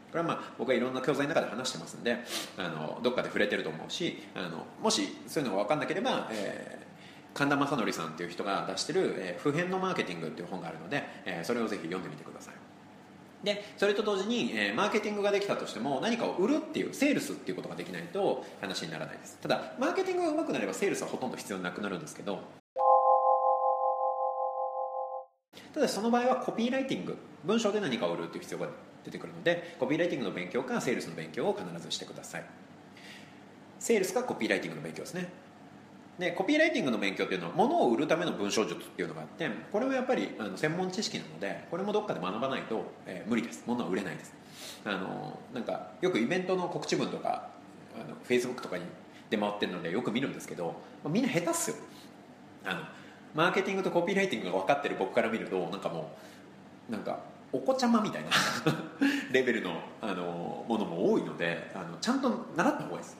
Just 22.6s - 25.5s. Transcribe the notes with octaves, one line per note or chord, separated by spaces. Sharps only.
C5 E5 F5 G5 G#5 C6